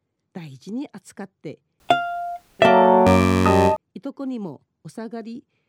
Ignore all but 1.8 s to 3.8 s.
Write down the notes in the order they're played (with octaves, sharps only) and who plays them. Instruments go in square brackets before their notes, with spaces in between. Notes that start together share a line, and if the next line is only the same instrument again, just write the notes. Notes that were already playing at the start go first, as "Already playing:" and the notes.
[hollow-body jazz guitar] F5
[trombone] F#3 [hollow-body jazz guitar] A#3 E5 [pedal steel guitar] A4 D5
[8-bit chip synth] F#2 [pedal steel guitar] D6
[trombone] G3 [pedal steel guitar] D#5 A5 D#6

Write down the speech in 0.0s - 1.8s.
大事に扱って